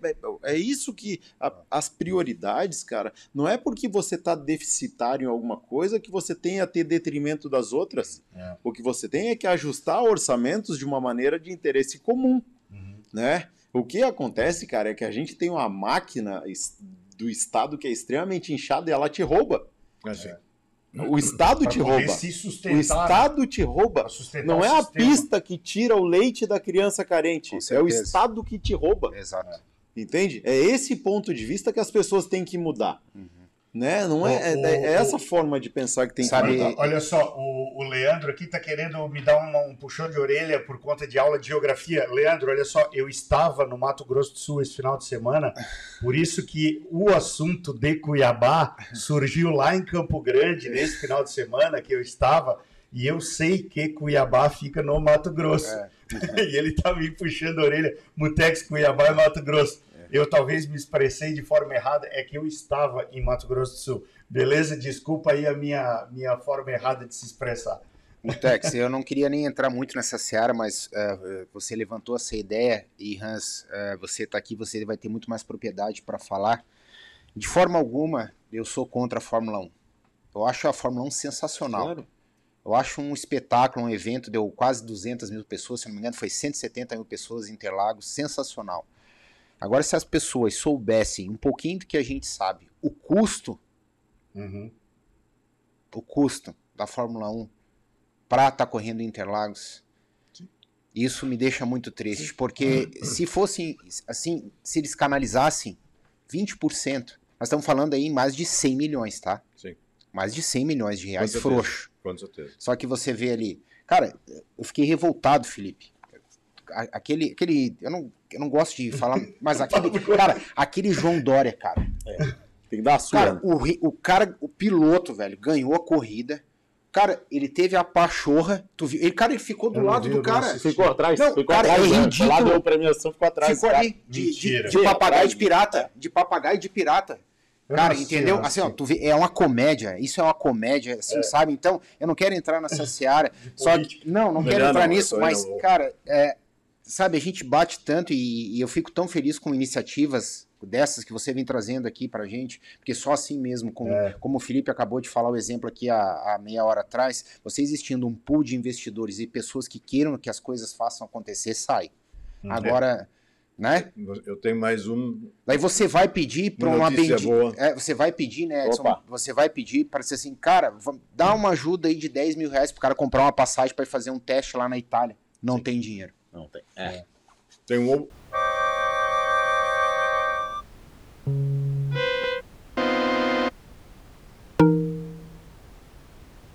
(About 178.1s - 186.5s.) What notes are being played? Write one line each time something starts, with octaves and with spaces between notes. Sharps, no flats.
C5 C#5 D#5 G5 C#6 D6
C#3
B4 C5
B3 C4 D#4 F4 C5
E3 D#4 A#4